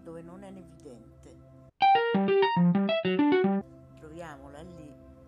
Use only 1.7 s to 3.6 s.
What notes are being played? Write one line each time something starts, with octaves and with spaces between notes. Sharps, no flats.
G5
A#4
G3
G4
A#5
F3
G3
E5
F#3
D4
F#4
G3